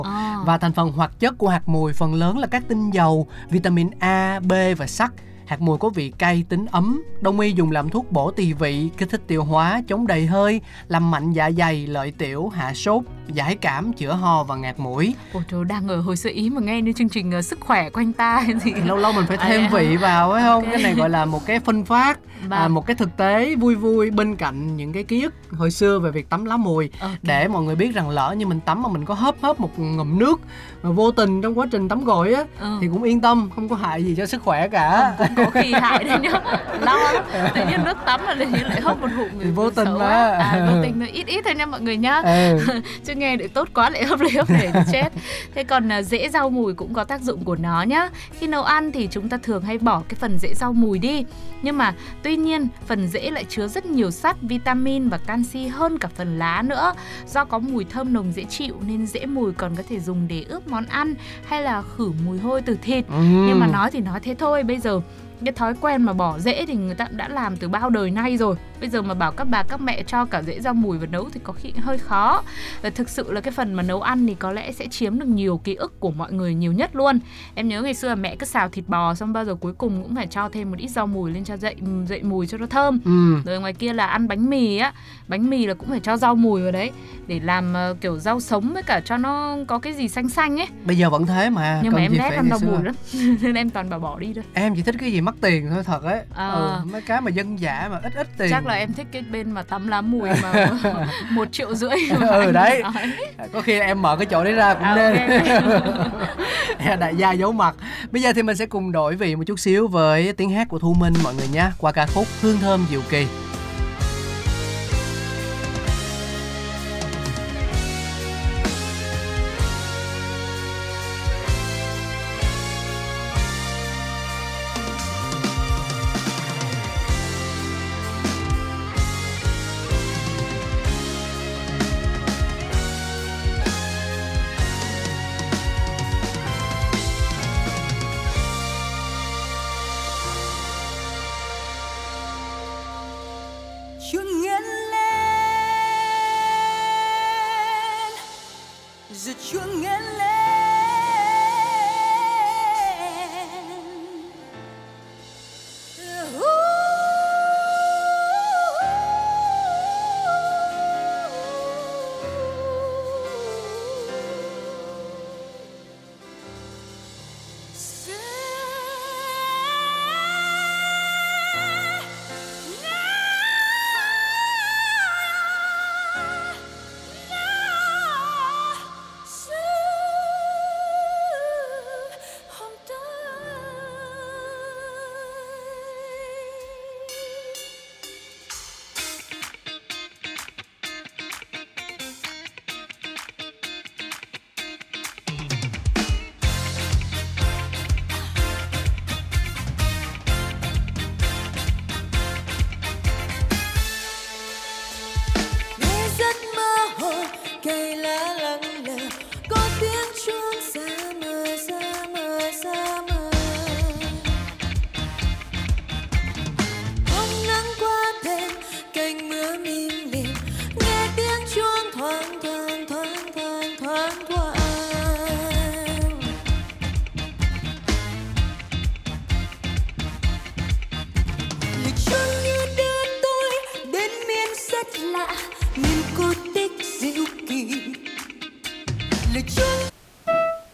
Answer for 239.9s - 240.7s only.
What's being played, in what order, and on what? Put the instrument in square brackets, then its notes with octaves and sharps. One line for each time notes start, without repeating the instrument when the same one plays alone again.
[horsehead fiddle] E5